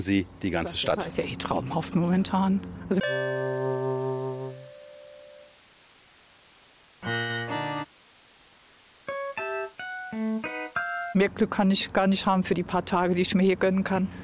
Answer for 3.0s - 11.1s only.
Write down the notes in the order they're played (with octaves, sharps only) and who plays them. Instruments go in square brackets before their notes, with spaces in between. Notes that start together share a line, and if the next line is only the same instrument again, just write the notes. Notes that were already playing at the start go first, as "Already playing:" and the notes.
[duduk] C3 [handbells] C5 D5
[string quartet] A#2 F#6 G6 A#6
D3 D4 D#4
[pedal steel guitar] C#5
G4 E5 A5
F#5
A3
D#4 B4 F#5
F5 E6 F6 G6